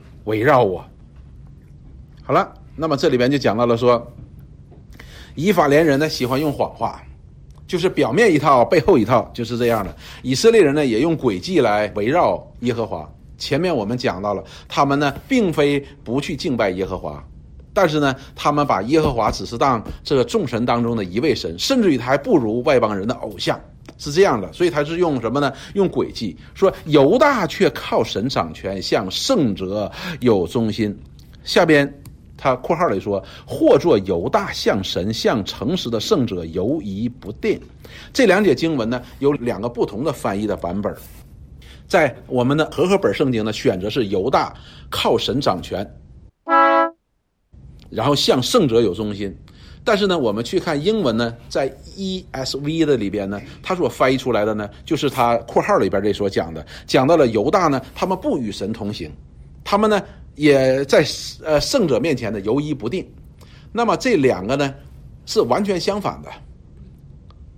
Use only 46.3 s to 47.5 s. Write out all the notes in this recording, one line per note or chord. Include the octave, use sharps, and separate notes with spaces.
C#4 E4